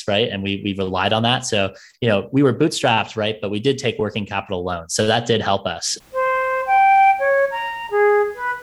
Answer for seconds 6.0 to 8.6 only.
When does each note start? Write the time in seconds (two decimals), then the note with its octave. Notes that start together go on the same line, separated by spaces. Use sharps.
6.12 C5
6.66 G5
7.19 C#5
7.51 A#5
7.91 G#4
8.34 B4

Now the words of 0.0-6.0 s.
Right. And we, we relied on that. So, you know, we were bootstrapped, right. But we did take working capital loans. So that did help us.